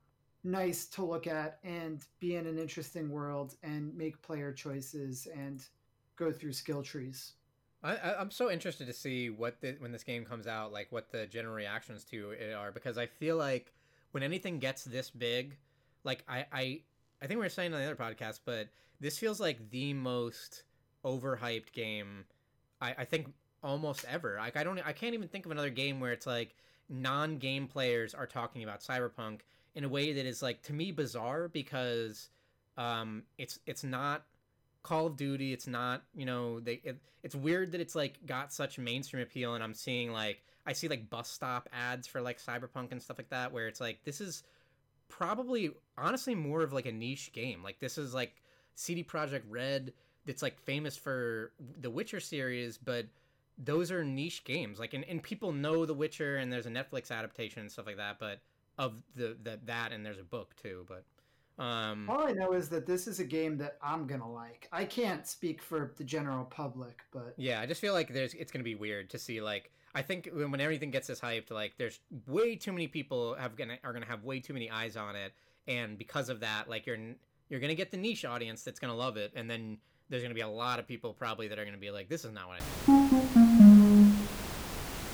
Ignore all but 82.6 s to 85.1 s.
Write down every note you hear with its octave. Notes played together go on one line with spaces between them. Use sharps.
C#4
C4
A#3
G#3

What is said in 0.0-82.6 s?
nice to look at and be in an interesting world and make player choices and go through skill trees. I, I'm so interested to see what the, when this game comes out, like what the general reactions to it are, because I feel like when anything gets this big, like I I, I think we were saying on the other podcast, but this feels like the most overhyped game I, I think almost ever. Like I don't I can't even think of another game where it's like non-game players are talking about Cyberpunk in a way that is like to me bizarre because um it's it's not Call of Duty. It's not, you know, they. It, it's weird that it's like got such mainstream appeal, and I'm seeing like I see like bus stop ads for like Cyberpunk and stuff like that, where it's like this is probably honestly more of like a niche game. Like this is like CD Projekt Red that's like famous for the Witcher series, but those are niche games. Like and, and people know The Witcher and there's a Netflix adaptation and stuff like that, but of the, the that and there's a book too, but um All I know is that this is a game that I'm gonna like. I can't speak for the general public, but Yeah, I just feel like there's it's gonna be weird to see like I think when, when everything gets this hyped, like there's way too many people have gonna are gonna have way too many eyes on it, and because of that, like you're you're gonna get the niche audience that's gonna love it, and then there's gonna be a lot of people probably that are gonna be like, this is not what I